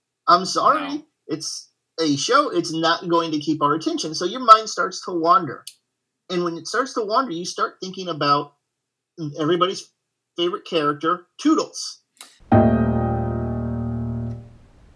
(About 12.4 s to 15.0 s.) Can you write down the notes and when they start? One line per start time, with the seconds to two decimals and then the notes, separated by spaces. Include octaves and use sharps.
12.52 D#1 A#2 A3 D#5 G5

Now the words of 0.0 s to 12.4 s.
I'm sorry. No. It's a show. It's not going to keep our attention. So your mind starts to wander. And when it starts to wander, you start thinking about everybody's favorite character, Toodles.